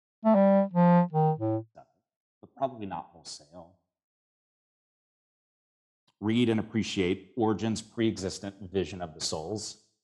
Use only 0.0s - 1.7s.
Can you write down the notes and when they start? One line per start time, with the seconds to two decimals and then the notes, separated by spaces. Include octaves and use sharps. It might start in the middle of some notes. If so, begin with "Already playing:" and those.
0.25 A3
0.35 G3
0.74 F3
1.13 D#3
1.38 A2